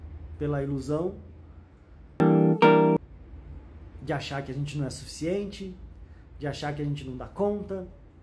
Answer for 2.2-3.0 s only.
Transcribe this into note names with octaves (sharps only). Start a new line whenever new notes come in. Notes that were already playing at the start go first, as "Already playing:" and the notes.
Already playing: E3 G3 A#3 D4 A4
E3 G3 A#3 D4 A#4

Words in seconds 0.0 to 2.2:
Pela ilusão